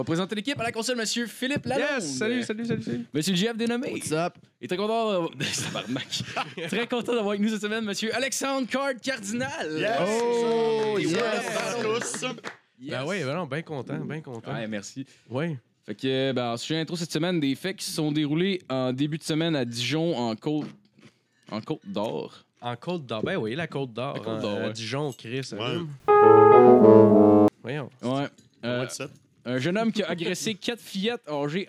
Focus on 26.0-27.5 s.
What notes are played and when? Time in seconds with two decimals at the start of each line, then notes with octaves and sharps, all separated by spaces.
26.08 G#4
26.22 A2 A4
26.37 G#4
26.52 B2 G#4
26.67 A3
26.81 A2 G#3
27.10 G#2 A3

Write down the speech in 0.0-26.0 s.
va présenter l'équipe à la console, monsieur Philippe Lalonde. Yes, salut, salut, salut, salut. Monsieur le GF dénommé. What's up? Et très content très content d'avoir avec nous cette semaine, monsieur Alexandre Card Cardinal. Yes! Oh, Yes! yes! Ben oui, ben non, bien content, bien content. Ouais, merci. Ouais. Fait que, ben, en sujet intro cette semaine, des faits qui se sont déroulés en début de semaine à Dijon, en Côte... En Côte d'Or. En Côte d'Or. Ben oui, la Côte d'Or. La Côte d'Or, hein, à ouais. Dijon, Chris. Ouais. hein.